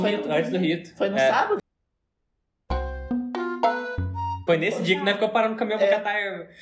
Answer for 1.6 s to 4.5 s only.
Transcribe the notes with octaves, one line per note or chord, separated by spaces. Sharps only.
C2 C4 F#4 C5
B3
F4 F#4
A3 B4 F5 A#5
F#2
A#5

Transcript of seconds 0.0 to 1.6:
Foi rito, no- antes do rito. Foi no É, sábado?